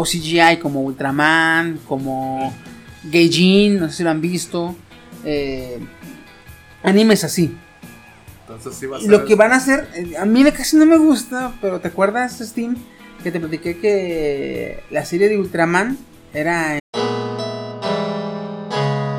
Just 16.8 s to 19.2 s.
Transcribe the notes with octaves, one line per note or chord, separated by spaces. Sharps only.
A#2 G#3 B3 E5
E5
G#2 E3 G3 E5
C#3 G#3 B3 G#5